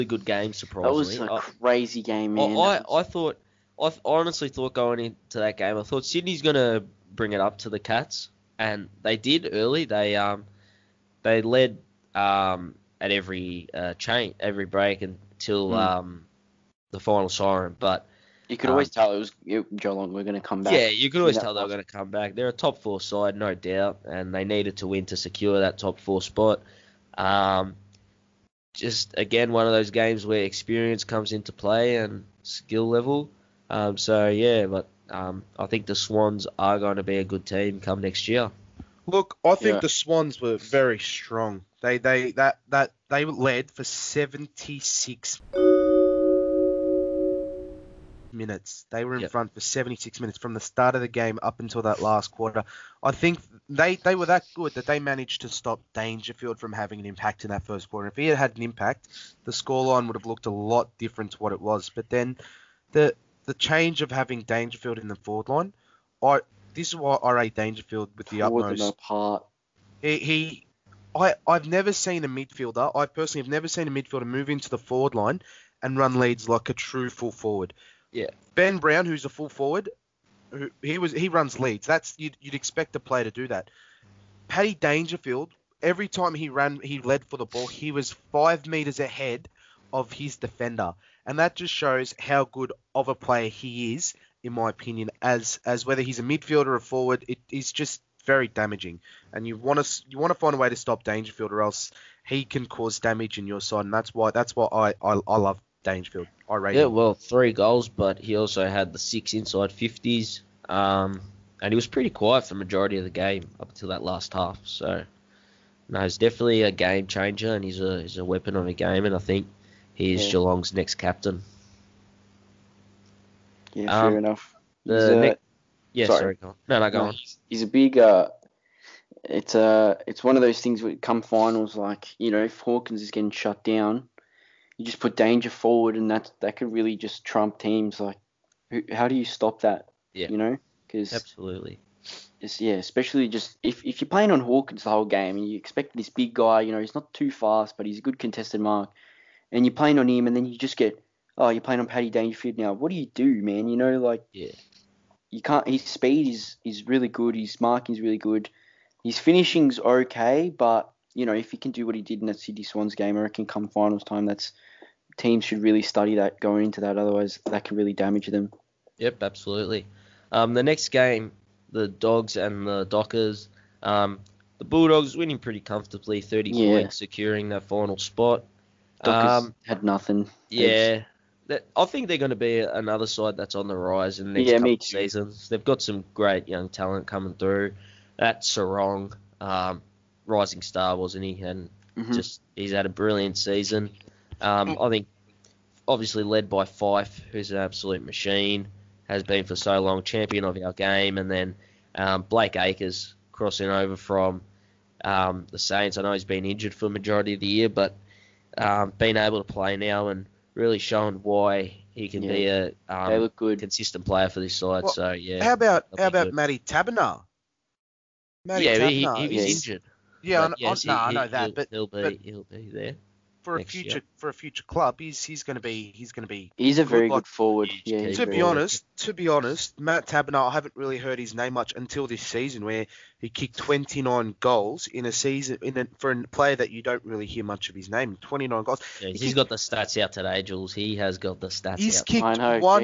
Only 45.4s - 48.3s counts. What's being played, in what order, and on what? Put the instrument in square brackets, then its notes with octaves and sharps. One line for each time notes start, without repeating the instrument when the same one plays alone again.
[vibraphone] D#4 F#4 C#5